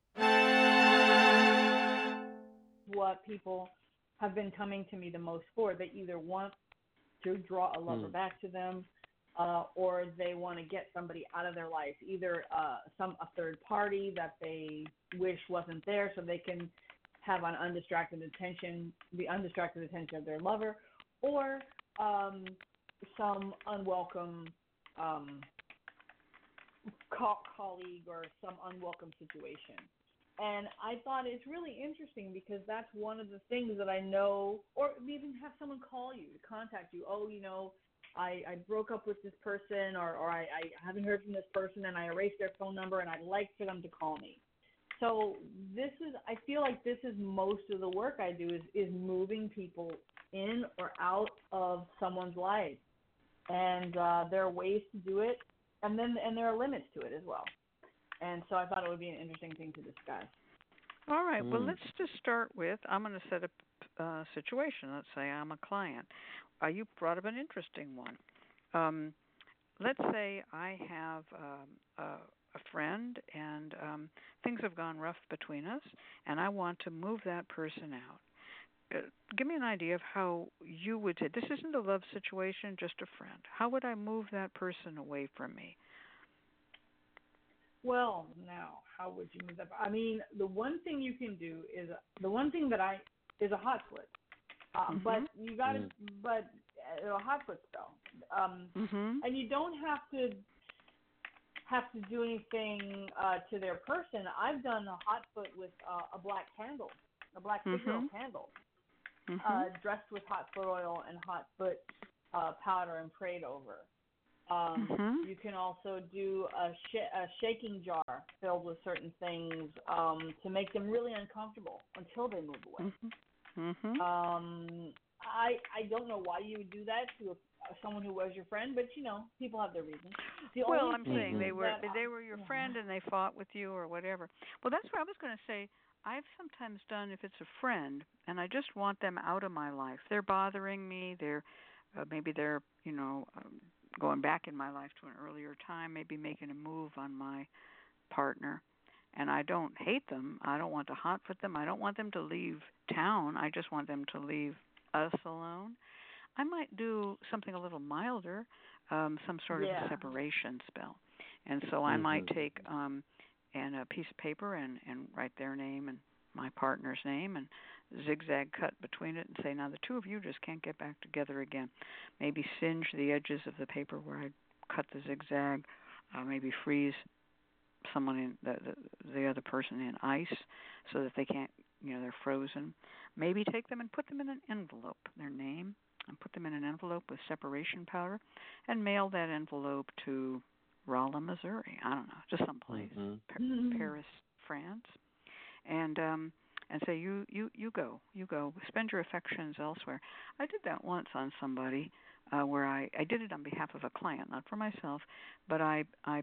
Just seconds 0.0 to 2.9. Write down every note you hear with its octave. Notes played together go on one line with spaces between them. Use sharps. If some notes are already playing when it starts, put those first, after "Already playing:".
A3 C4 F#5 A5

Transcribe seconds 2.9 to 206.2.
what people have been coming to me the most for. They either want to draw a lover Mm. back to them, uh, or they want to get somebody out of their life, either uh, some a third party that they wish wasn't there, so they can have on undistracted attention, the undistracted attention of their lover, or um, some unwelcome um, co- colleague or some unwelcome situation. and I thought it's really interesting because that's one of the things that I know, or even have someone call you to contact you. Oh, you know, I, I broke up with this person, or, or I, I haven't heard from this person, and I erased their phone number, and I'd like for them to call me. So this is, I feel like this is most of the work I do is is moving people in or out of someone's life, and uh, there are ways to do it, and then and there are limits to it as well. And so I thought it would be an interesting thing to discuss. All right. Mm. Well, let's just start with I'm going to set up a situation. Let's say I'm a client. Uh, you brought up an interesting one. Um, let's say I have um, a, a friend and um, things have gone rough between us, and I want to move that person out. Uh, give me an idea of how you would say this isn't a love situation, just a friend. How would I move that person away from me? Well, now, how would you move that? I mean, the one thing you can do is the one thing that I is a hot foot. Uh, Mhm. But you got to, Mm. but uh, a hot foot spell. Um, Mhm. and you don't have to have to do anything uh, to their person. I've done a hot foot with uh, a black candle, a black Mhm. candle, Mhm. uh, dressed with hot foot oil and hot foot uh, powder and prayed over. Um, Mhm. You can also do a, sh- a shaking jar filled with certain things um, to make them really uncomfortable until they move away. Mhm. Mhm. Um, I I don't know why you would do that to a, someone who was your friend, but you know people have their reasons. The well, I'm saying they were that they were your yeah. friend and they fought with you or whatever. Well, that's what I was going to say. I've sometimes done if it's a friend and I just want them out of my life. They're bothering me. They're uh, maybe they're you know um, going back in my life to an earlier time, maybe making a move on my partner. And I don't hate them. I don't want to hotfoot them. I don't want them to leave town. I just want them to leave us alone. I might do something a little milder, um, some sort Yeah. of separation spell. And so I might Mhm. take um and a piece of paper and and write their name and my partner's name and zigzag cut between it and say now the two of you just can't get back together again. Maybe singe the edges of the paper where I cut the zigzag, uh, maybe freeze someone in the, the the other person in ice so that they can't you know they're frozen maybe take them and put them in an envelope their name and put them in an envelope with separation powder and mail that envelope to Rolla, Missouri. I don't know, just someplace. Mhm. Pa-. Paris, France. And um and say you you you go. You go. Spend your affections elsewhere. I did that once on somebody uh where I I did it on behalf of a client, not for myself, but I I